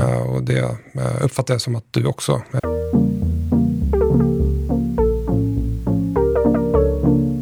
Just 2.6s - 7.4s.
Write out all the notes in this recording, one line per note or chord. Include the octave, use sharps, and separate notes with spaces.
E2 A#4 D5
C#3 E3 G3 A#3
E2
C#3 E3 G3 A#3
C#2
G4
A4
C#3 F3 A#3
G4
C#2
C#3 F3 A#3
A#1 A4
A2 F3 C#4
A#1
A2 F3 C#4
C#2 G4 A#4
A#4 D5
C#3 F3 A#3 D4
A#4 D5
C#2 A4 C#5
C#3 F3 A#3 D4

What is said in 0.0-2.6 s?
Uh, och det uppfattar jag som att du också